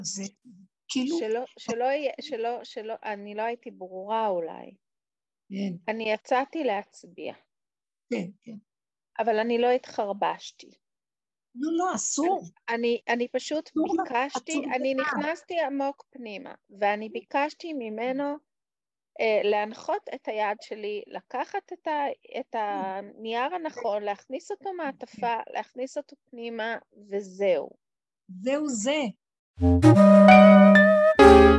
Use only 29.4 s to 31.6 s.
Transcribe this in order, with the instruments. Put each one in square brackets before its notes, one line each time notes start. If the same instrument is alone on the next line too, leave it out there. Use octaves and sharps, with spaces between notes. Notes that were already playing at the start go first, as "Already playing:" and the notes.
[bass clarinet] F2
[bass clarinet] A#2 [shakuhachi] D#4
[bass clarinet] G3 [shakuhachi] D#5
[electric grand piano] F#5 D7
A6
[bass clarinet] D2 [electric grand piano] C#4 G#4 [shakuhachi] G4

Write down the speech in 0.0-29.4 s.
הזה. כאילו... שלא, שלא יהיה, שלא, שלא, אני לא הייתי ברורה אולי. כן. אני יצאתי להצביע. כן, כן. אבל אני לא התחרבשתי. לא, לא, אסור. אני, אני פשוט ביקשתי, אני נכנסתי עמוק פנימה, ואני ביקשתי ממנו אה, להנחות את היד שלי, לקחת את, ה, את הנייר הנכון, להכניס אותו מעטפה, להכניס אותו פנימה, וזהו. זהו זה.